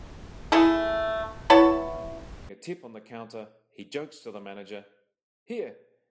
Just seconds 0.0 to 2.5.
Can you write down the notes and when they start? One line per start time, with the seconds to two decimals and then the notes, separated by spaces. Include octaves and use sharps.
0.52 A3 E4 G#4 A4
1.50 B3 E4 C#5 A5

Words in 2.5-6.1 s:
a tip on the counter, he jokes to the manager, Here,